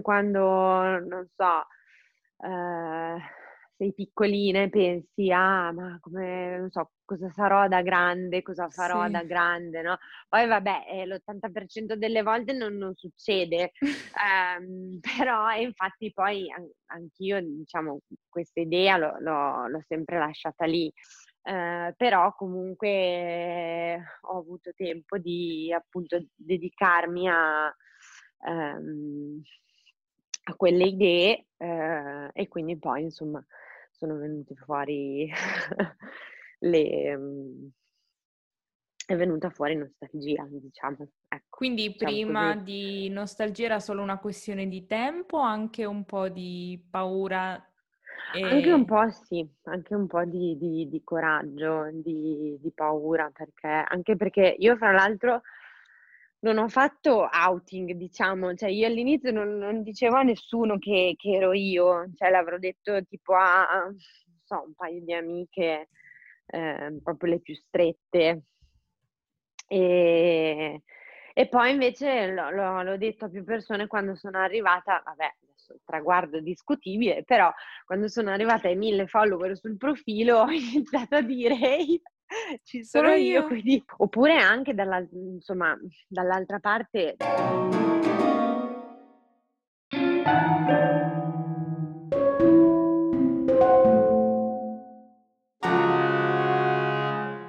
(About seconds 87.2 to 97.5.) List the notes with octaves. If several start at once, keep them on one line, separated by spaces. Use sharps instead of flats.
C#5 F5 G5 A5
C2 B2 F#3 D#4
E3 G#3 A3 D#4 E4 A#4
D#4 E4 F#4 G4 D5
A#3 B3 C#4 A#4 D#5 F5
C#4 D4 F4
D#3 E3 D#4 E5 F#5 A5
D4 C5 D5
C#5
E4
C4
C5
F#5
A3
C#3 F3 G#3 F#4 A4 F#5 A#5 D6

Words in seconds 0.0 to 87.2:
quando, non so, eh, sei piccolina e pensi, ah, ma come, non so, cosa sarò da grande, cosa farò sì. da grande, no? Poi vabbè, eh, l'80% delle volte non, non succede, um, però infatti poi an- anch'io, diciamo, questa idea l'ho, l'ho, l'ho sempre lasciata lì. Uh, però comunque eh, ho avuto tempo di appunto dedicarmi a, um, a quelle idee uh, e quindi poi insomma sono venute fuori le... Um, è venuta fuori nostalgia, diciamo. Ecco, Quindi diciamo prima così. di nostalgia era solo una questione di tempo, anche un po' di paura? E... Anche un po' sì, anche un po' di, di, di coraggio, di, di, paura, perché, anche perché io fra l'altro non ho fatto outing, diciamo, cioè io all'inizio non, non dicevo a nessuno che, che, ero io, cioè l'avrò detto tipo a, so, un paio di amiche, eh, proprio le più strette. E, e poi invece l'ho, l'ho, l'ho, detto a più persone quando sono arrivata, vabbè, traguardo discutibile, però quando sono arrivata ai mille follower sul profilo ho iniziato a dire, ehi, ci sono, sono io. Quindi, oppure anche dalla, insomma, dall'altra parte,